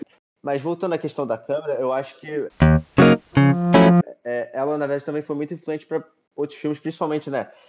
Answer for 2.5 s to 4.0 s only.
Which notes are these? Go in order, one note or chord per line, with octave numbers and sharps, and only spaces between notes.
D#2
C#3 F#3 A#3 D#4
C#3 F3
F#3 A3 C#4 E4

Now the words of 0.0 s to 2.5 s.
Mas voltando à questão da câmera, eu acho que